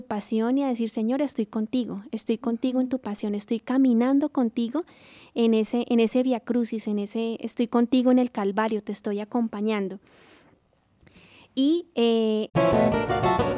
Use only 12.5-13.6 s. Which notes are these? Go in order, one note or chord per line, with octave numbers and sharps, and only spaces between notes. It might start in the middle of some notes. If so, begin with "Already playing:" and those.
E3 F3 C#4 E4 F4
G2 B2 A3 B3 C4
D4 A#4
D2 F#4 D5 F5
F#3 F4 F#4 C#5 E5 A5
B3 C#4 D4 A#4 C#5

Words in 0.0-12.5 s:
pasión y a decir, Señor, estoy contigo, estoy contigo en tu pasión, estoy caminando contigo en ese, en ese via crucis, en ese, estoy contigo en el Calvario, te estoy acompañando. Y eh,